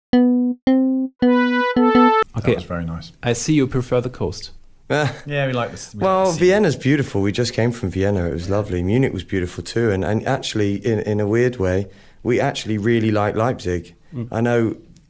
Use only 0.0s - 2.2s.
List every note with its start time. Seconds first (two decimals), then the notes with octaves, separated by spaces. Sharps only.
0.13 B3
0.67 C4
1.22 B3 B4
1.76 B3 A4
1.95 B3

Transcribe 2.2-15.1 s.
Okay. That was very nice. I see you prefer the coast. It? Yeah, we like this. we well, like the sea. Vienna's beautiful. We just came from Vienna. It was lovely. Munich was beautiful too. And, and actually, in, in a weird way, we actually really like Leipzig. Mm. I know